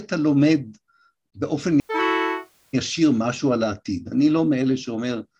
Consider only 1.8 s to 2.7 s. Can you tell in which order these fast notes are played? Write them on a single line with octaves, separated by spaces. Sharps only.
A4 E4 F#4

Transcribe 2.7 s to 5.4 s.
ישיר משהו על העתיד. אני לא מאלה שאומר,